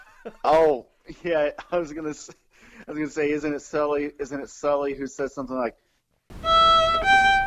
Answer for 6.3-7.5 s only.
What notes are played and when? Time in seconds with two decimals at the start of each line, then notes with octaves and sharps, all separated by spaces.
6.46 E5
7.05 G5